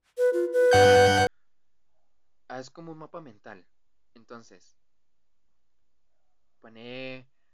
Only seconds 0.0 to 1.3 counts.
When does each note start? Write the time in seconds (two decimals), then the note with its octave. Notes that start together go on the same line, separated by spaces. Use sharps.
0.18 B4
0.33 F4
0.53 B4
0.71 G2 F#5 G6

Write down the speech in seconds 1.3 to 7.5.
Haz como un mapa mental. Entonces, pone,